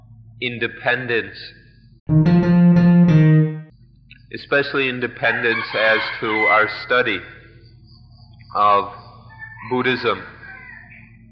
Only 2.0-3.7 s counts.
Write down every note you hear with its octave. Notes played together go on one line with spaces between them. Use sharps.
D#3
F3
F3
F3
D#3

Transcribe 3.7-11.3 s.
especially independence as to our study of Buddhism.